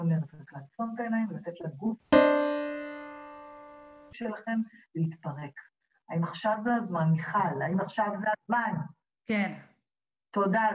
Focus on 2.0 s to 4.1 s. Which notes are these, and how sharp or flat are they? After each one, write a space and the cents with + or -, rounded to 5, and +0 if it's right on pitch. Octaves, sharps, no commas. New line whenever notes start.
D4 +0 C5 +0 D#5 -5